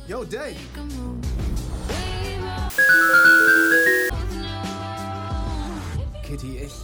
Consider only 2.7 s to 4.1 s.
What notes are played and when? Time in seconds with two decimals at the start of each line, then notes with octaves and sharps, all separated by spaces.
2.78 C5 G#6
2.89 E4 F#6
3.01 E6
3.09 C5 F6
3.25 E4 F#6
3.40 A4
3.47 G6
3.55 E4
3.71 B4 G#6
3.86 F#4 A#6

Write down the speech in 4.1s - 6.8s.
Kitty, ich.